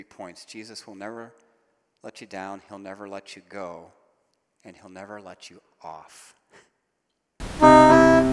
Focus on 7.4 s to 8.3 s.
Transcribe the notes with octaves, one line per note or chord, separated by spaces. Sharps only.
C3 D#4
C3 E4